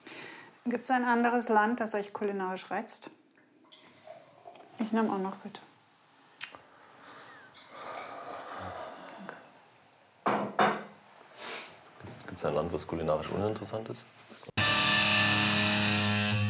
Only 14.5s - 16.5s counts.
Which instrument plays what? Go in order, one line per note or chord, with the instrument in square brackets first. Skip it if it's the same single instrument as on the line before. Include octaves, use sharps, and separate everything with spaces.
[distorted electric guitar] G#2 D5